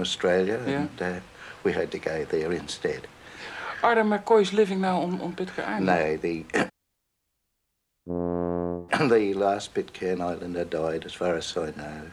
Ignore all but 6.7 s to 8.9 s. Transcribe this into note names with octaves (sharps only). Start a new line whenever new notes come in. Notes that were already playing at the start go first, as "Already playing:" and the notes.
F2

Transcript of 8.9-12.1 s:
the last Pitcairn Islander died, as far as I know, The,